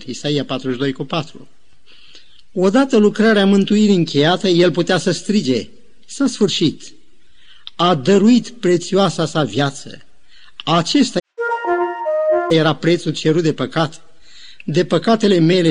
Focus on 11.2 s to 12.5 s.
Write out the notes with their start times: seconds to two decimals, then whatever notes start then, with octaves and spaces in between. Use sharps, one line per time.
11.39 A#4
11.50 A#5
11.66 F4
11.80 A#5
12.05 D#5
12.31 F4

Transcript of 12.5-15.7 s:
era prețul cerut de păcat, de păcatele mele